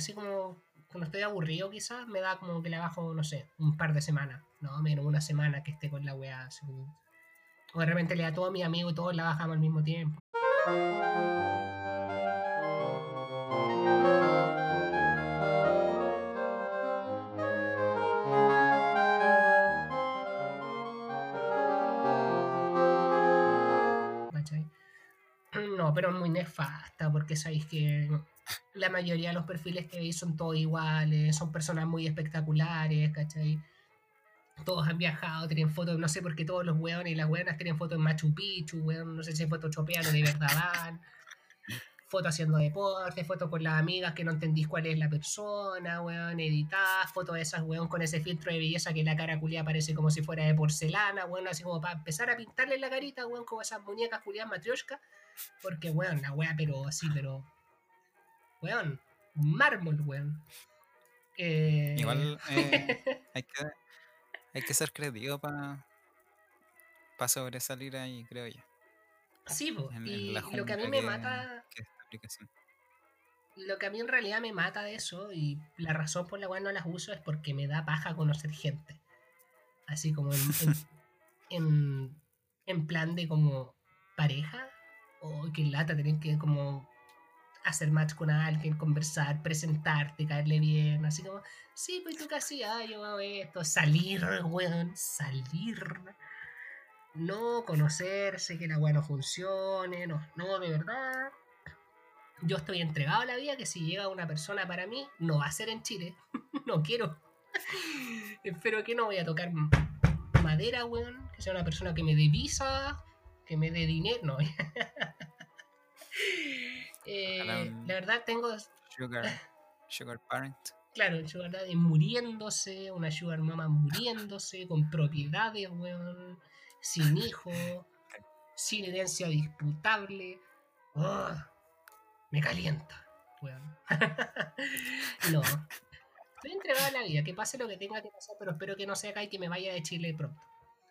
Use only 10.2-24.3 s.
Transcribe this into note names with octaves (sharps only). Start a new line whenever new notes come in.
A#4
C5
C#5
D#5
F3 F5
G#3
G5
F3
G2
G2
G3
G3 F5
G5
G3
G#5
D#3
C6
C3 C#6
C3
C#6
C3
A#2 C6
F3 A#5
G5
C4
C#5
D#3 F5
D#3
G5
F2
D#2 G#5
D#3 F5
G3 F5
F2 D#5
A#3
C#5
A#3
G3 C5
G3
C5
C4
G#2
G#2
D#5
C#5
G#2
G#3 C5
A#4
G#3
C#3
G#4
C#4 C#5
G#3 F5
G#3 G5
G3 G#5
G3
D#2
C4 C6
G3
F5
C#3
A#3 C6
A#3 C#6
C#3 G5
G3 A#4
G#4
C#4
G4
A#3
C3 G4
F3
F3
C4 G4
F3
G#4
C4
A#2
A#3
A#2